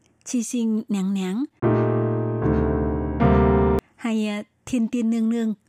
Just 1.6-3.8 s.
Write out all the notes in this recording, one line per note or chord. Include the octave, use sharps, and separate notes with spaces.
A#2 A3 D#4 G4
D2 C3 D#3 A3
D2 C3 G3 A#3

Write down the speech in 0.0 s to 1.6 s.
Chi Sinh Nắng Nắng